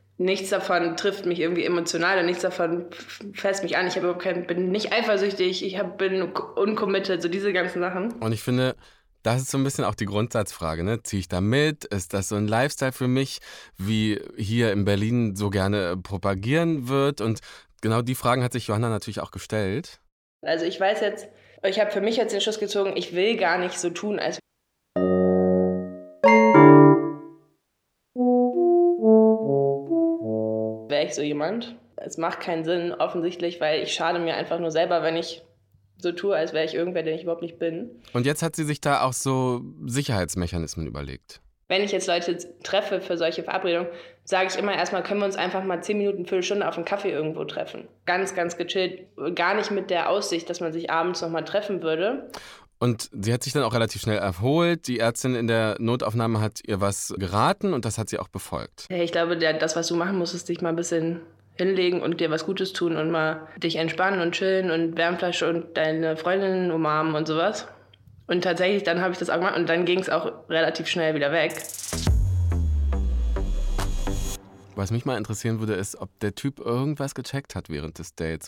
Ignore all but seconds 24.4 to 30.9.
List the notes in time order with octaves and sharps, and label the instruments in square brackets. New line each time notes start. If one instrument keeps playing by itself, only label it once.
[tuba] F#2 [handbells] D#5
[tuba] A3 [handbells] C#5 A#5 C7
[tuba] D3 [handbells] E4 G4
[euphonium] B3
F4
A3
C#3
E4
A2